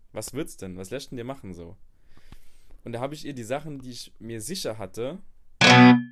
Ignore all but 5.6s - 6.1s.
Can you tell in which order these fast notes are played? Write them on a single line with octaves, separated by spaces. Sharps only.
F#3 A#3 B3 B2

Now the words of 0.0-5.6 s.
Was wird's denn? Was lässt du dir machen so? Und da habe ich ihr die Sachen, die ich mir sicher hatte,